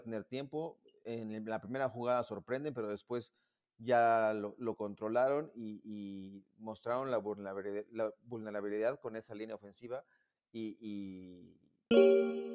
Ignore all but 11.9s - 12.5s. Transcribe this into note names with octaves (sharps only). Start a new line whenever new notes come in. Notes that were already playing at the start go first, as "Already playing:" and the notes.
A#3 G4 C#5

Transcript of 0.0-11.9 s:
a tener tiempo. En la primera jugada sorprenden, pero después ya lo, lo controlaron y, y mostraron la vulnerabilidad, la vulnerabilidad con esa línea ofensiva y, y-